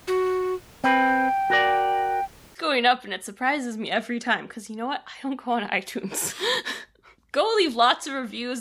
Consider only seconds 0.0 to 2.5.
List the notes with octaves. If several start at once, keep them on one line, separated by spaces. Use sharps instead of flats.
F#4
C4 B4 G5
F#4 A#4 D5